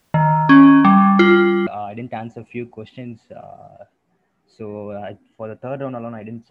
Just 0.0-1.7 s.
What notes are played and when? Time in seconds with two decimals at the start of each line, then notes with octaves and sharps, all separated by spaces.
0.14 D#3
0.49 C#4
0.85 G3
1.19 F4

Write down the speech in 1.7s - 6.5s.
Uh, I didn't answer few questions. Uh, so uh, for the third round alone, I didn't.